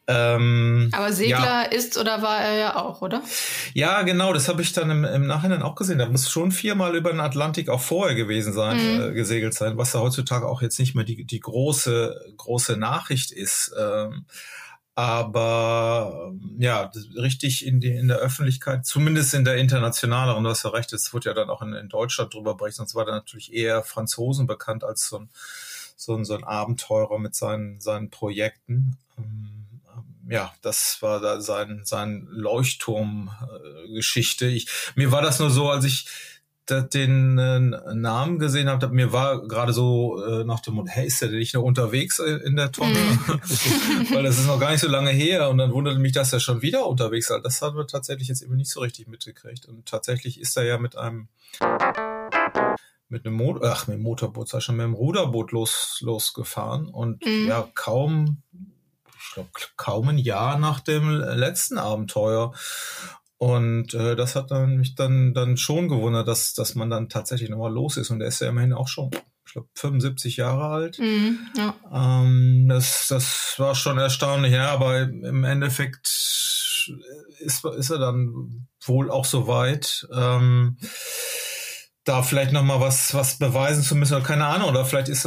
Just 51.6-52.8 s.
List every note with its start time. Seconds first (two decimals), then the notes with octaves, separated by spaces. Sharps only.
51.61 G2 A#2 F3
51.80 F3 G3 C4 C#4
51.95 A3 D5
52.32 D4 E4 F4 G#4 C5
52.55 C2 B2 G#3